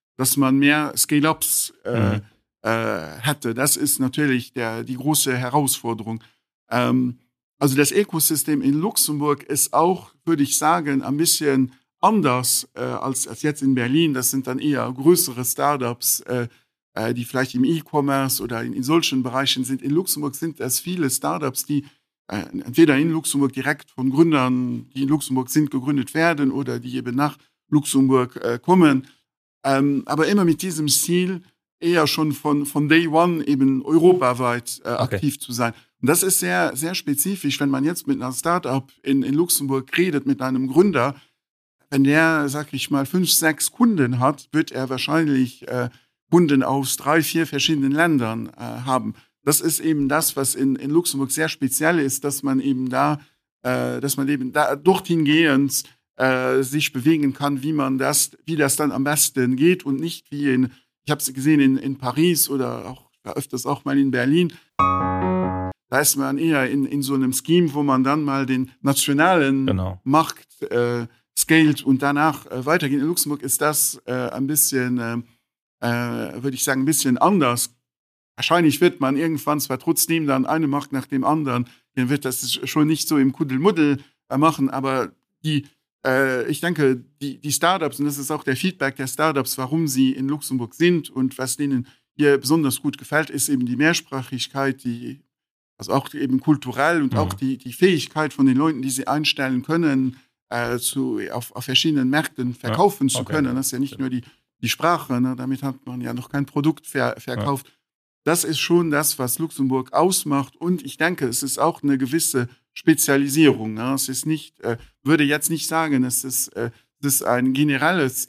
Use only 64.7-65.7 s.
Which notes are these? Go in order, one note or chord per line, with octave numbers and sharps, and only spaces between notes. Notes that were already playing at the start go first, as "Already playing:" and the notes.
F#2 C#6 D#6
F#2
F#3
F#2